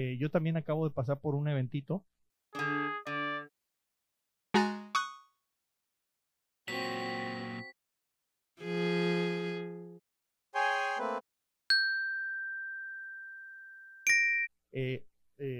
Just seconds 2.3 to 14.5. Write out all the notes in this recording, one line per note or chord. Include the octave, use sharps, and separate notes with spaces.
D3 D4 G#4
D3 D5
G#3 F#4 G#5 A#5 F#6 A6
C#6 D#6 F#6
A#2 F#3 C4 F#4 B6
F3 G#4
G#4 C#5 G5 G#5 C6
A3 A#3 C4 B4
G6
A#6 D7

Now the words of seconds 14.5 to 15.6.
que,